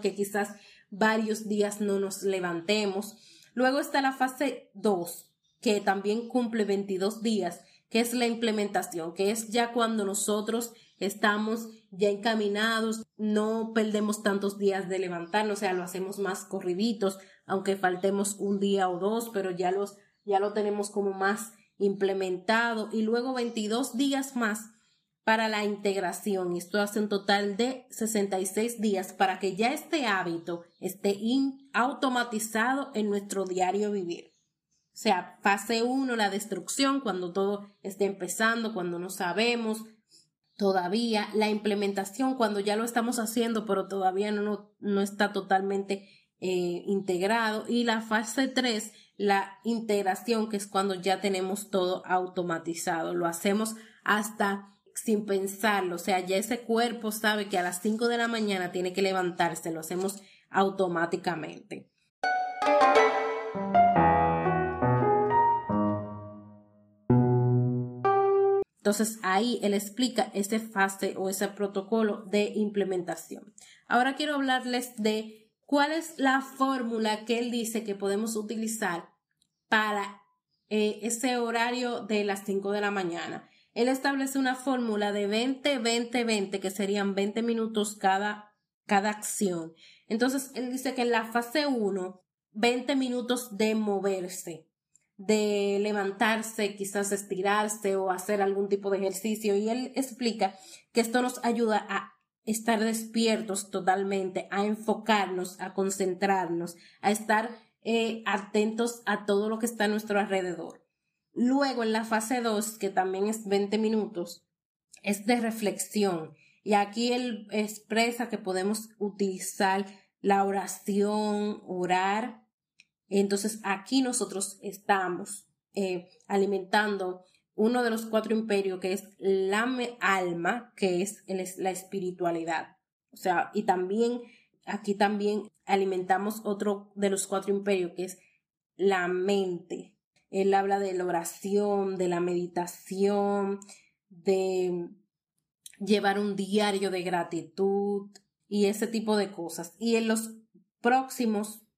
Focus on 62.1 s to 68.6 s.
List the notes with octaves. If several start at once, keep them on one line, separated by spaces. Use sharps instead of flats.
F#5
D4 G#4
C4 C#4 F4
A4 E5 G5 B5
G3
F5
E2
F#4
B2
G#4
A#5
G#2
B2
G4